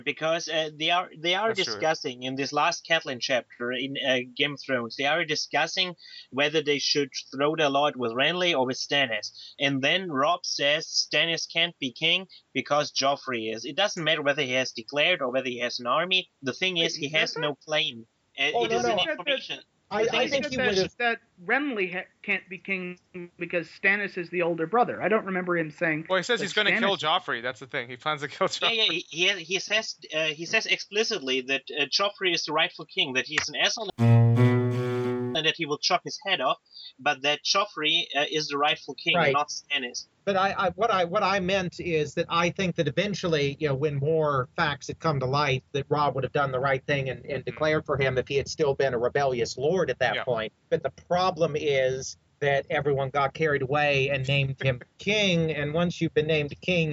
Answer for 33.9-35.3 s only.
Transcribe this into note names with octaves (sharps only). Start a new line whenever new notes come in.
A#2
B2
B2